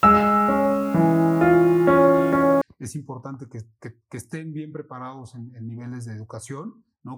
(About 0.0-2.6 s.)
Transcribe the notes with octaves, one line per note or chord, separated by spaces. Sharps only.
G#3 E6
C#4
E3
F4
C#4
C#4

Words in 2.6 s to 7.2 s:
es importante que, que, estén bien preparados en, en, niveles de educación ¿no?